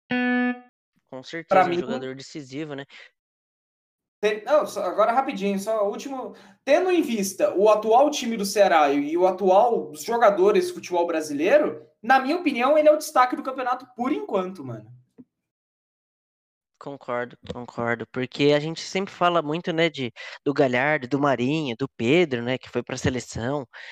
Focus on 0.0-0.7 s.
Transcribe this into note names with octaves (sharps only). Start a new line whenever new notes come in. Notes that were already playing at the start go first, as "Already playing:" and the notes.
B3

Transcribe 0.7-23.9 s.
com certeza, pra um mim, jogador decisivo, né? Não, agora rapidinho, só último. Tendo em vista o atual time do Ceará e o atual jogadores de futebol brasileiro, na minha opinião, ele é o destaque do campeonato por enquanto, mano. Concordo, concordo, porque a gente sempre fala muito, né, de do Galhardo, do Marinho, do Pedro, né, que foi para a seleção,